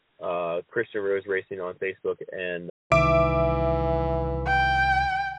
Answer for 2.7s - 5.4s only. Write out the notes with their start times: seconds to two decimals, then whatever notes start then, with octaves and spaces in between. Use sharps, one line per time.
2.92 C2 D#3 E3 E5 D6 D7
4.47 G5